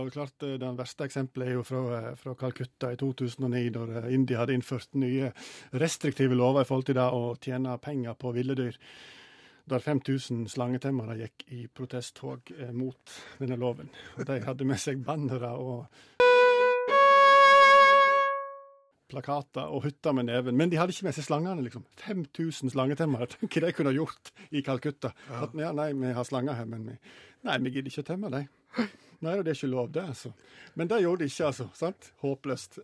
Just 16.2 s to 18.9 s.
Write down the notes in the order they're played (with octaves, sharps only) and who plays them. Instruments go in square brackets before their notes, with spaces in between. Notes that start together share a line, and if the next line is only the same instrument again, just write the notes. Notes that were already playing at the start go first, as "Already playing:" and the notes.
Already playing: [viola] B4
C#5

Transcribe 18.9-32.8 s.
plakater og hytter med neven. Men de hadde ikke med seg slangene, liksom. 5000 slangetemmere. Tenk hva de kunne gjort i Calcutta. At, ja, nei, vi har slanger her, men vi, nei, vi gidder ikke å temme dem. Nei, det er ikke lov, det, altså. Men det gjorde de ikke, altså. sant? Håpløst.